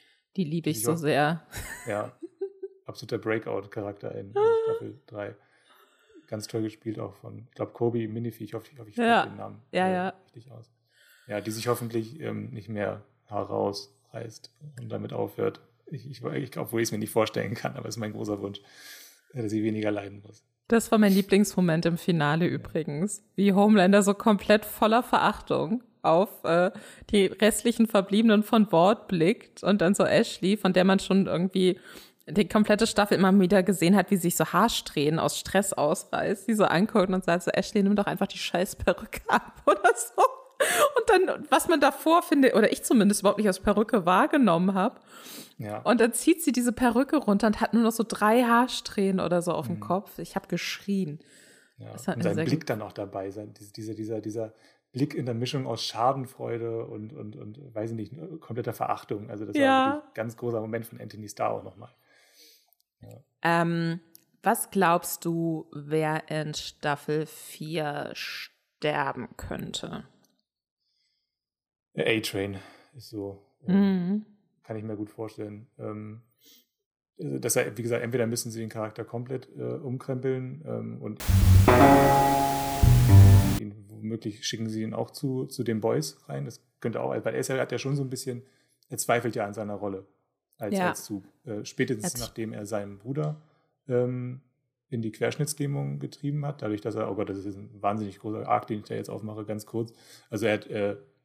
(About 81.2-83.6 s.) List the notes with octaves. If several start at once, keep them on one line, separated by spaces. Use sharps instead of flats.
G2
F#2
G2
B2
C#3
B2
G2
E2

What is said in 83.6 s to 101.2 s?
ihn womöglich schicken sie ihn auch zu, zu den Boys rein. Das könnte auch, weil er hat ja schon so ein bisschen, er zweifelt ja an seiner Rolle als, ja. als Zug. Äh, spätestens nachdem er seinen Bruder ähm, in die Querschnittslähmung getrieben hat, dadurch, dass er, oh Gott, das ist ein wahnsinnig großer Arc, den ich da jetzt aufmache, ganz kurz. Also er hat äh,